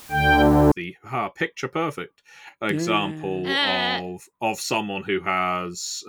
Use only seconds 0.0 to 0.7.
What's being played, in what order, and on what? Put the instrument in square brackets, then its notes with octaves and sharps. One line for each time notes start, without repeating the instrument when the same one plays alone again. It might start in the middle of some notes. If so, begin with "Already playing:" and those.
[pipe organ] D2 D3 G5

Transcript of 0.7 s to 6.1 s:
the ah, picture perfect example of of someone who has